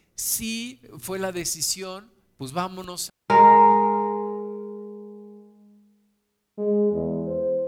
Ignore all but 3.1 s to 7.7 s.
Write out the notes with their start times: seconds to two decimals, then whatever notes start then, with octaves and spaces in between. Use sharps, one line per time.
3.30 G#3 A#4
6.58 G#3
6.92 E2
7.27 C5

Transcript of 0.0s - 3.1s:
sí fue la decisión, pues vámonos